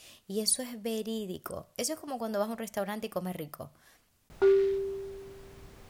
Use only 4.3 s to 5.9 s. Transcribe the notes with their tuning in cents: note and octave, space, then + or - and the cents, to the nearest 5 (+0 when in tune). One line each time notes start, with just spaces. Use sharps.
G4 -5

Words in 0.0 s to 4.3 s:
Y eso es verídico. Eso es como cuando vas a un restaurante y comes rico.